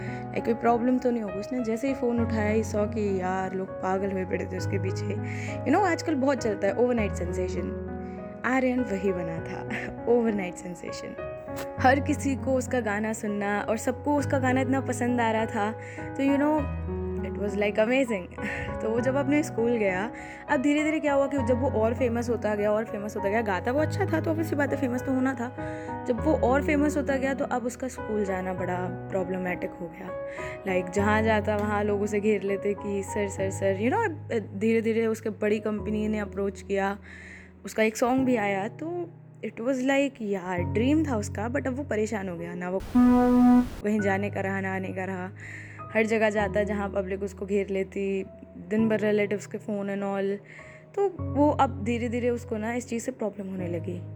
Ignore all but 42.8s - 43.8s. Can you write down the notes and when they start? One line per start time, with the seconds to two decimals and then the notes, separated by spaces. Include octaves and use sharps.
42.95 B3